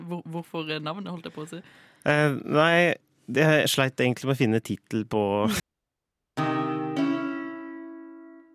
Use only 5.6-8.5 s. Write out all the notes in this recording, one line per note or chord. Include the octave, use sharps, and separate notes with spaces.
C3 D#3
C#4 E4